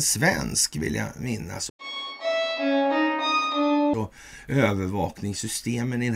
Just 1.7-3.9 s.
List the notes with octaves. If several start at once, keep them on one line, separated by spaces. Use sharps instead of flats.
C#6
E5
C#4
D#4
D#6
D4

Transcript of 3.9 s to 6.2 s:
och övervakningssystemen i den